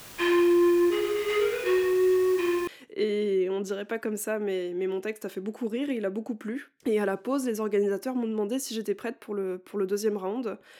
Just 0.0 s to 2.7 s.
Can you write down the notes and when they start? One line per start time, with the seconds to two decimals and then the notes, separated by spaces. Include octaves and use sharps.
0.19 F4
0.91 G#4
1.04 G#4
1.15 G#4
1.28 G#4
1.40 A#4
1.52 B4
1.65 F#4
2.38 F4